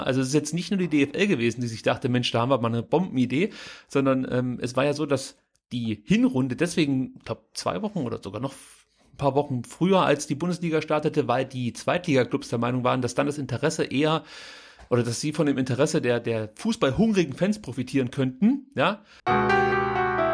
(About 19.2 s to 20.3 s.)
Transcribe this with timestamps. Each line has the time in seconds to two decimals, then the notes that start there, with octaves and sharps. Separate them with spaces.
19.27 C#2 B2 F#4
19.49 G4
19.72 G4
19.95 F#4
20.18 E4